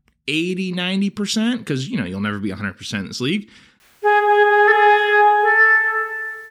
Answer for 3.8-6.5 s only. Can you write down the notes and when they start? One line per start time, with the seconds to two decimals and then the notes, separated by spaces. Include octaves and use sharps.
4.03 G#4
4.26 G#4
4.50 G#4
4.68 A4
4.72 G#4
5.42 A4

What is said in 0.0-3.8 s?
80, 90%? Because, you know, you'll never be 100% in this league.